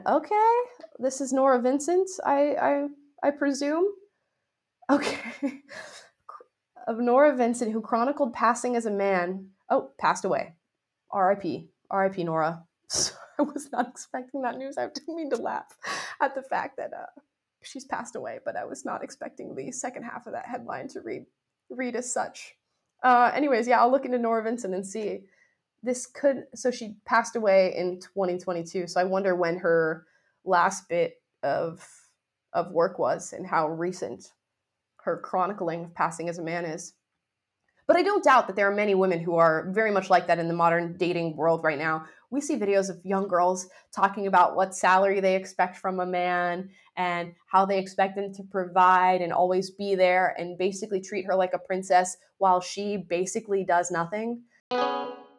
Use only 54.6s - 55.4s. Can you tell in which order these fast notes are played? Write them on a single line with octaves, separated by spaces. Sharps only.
B3 B4 G#4 C#4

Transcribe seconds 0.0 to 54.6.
Okay, this is Norah Vincent. I I I presume. Okay, of Norah Vincent, who chronicled passing as a man. Oh, passed away. R.I.P. R.I.P. Nora. I was not expecting that news. I didn't mean to laugh at the fact that uh, she's passed away, but I was not expecting the second half of that headline to read read as such. Uh, anyways, yeah, I'll look into Norah Vincent and see this could so she passed away in 2022 so i wonder when her last bit of of work was and how recent her chronicling of passing as a man is. But i don't doubt that there are many women who are very much like that in the modern dating world right now. We see videos of young girls talking about what salary they expect from a man and how they expect him to provide and always be there and basically treat her like a princess while she basically does nothing.